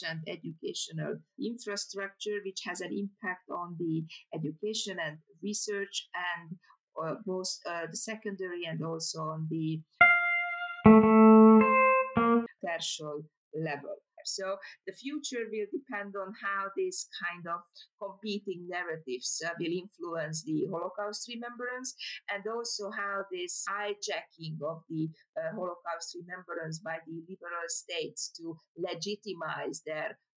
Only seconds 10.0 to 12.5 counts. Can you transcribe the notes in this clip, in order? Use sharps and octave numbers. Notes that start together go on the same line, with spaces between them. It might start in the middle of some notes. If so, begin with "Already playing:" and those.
F5
A3
A3
C5
A#3